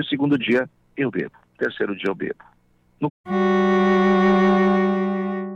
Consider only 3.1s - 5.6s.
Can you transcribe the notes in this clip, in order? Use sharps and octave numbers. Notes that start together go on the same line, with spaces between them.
G3 F#4